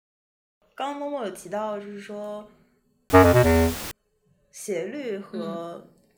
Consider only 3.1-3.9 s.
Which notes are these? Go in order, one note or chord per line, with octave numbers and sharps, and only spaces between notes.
F#2
F2
B2
E2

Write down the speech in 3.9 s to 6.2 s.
斜率和